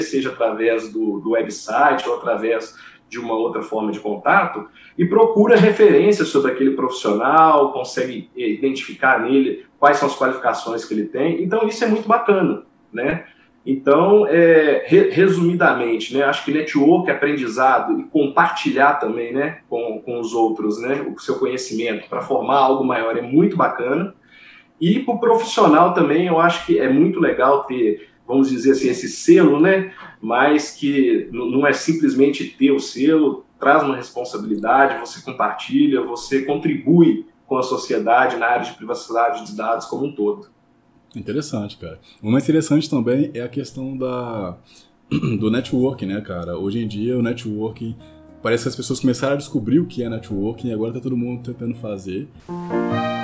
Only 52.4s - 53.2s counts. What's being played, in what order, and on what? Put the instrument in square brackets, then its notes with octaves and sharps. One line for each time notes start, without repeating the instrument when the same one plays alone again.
[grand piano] F3
A#3 D4 F4
[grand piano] A#2 [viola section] D#5 G5